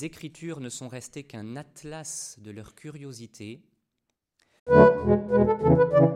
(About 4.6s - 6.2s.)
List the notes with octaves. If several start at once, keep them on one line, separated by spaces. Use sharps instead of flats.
E2 D3 F#3 A3 B4
E2 B2 G#3
E2 B2 G#3 B4
A4
E2 C#3 E3 A4
B4
C#3 E3 D5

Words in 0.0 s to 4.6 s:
Écritures ne sont restées qu'un atlas de leur curiosité,